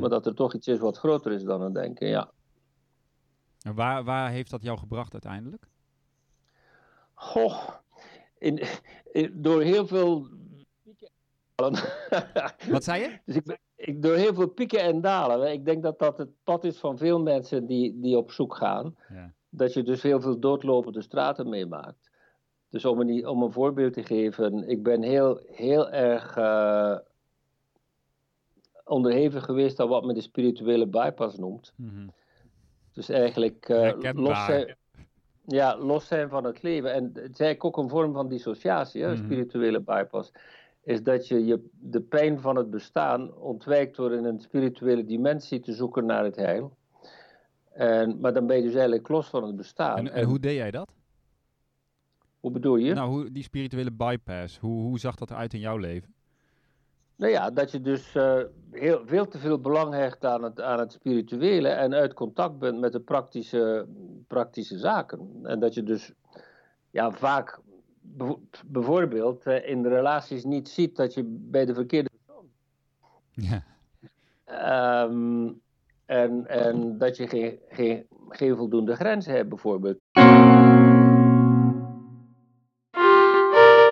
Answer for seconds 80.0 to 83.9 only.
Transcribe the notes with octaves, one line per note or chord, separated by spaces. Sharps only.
B2 A#3 C4 C#4 F#4
F4 G4
A#4 D5